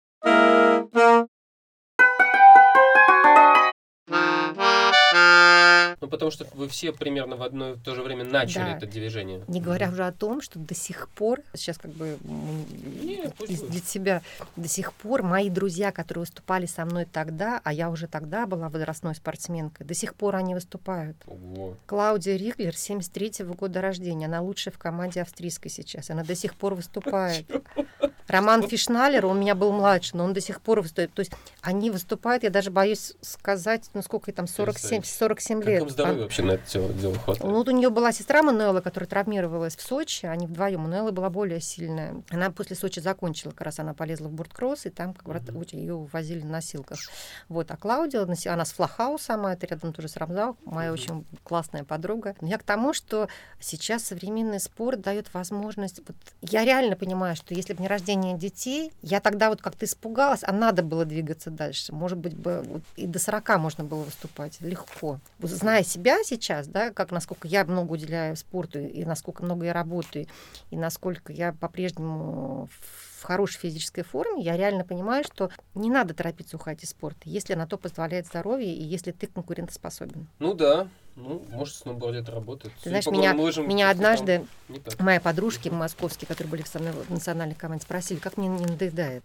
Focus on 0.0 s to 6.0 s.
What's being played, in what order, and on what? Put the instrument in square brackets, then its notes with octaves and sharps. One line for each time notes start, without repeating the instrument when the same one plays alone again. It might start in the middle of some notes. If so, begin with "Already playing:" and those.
[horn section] G#3 A#3 E4 A#4 D#5 E5
A#3
[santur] B4
F#5
G5
B4
C5
G#5
F#4
D4
D#5
B5
[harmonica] D#3 F3
G3 A#3
D5 F#5
F3 F5